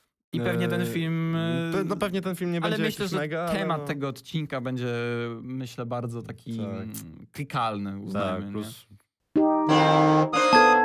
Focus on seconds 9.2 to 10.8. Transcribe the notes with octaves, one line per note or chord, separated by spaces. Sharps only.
D#4 G4
F2 D#3 C4 E4
A#3 D4 C5 D#6
B3 A4 A5 G#6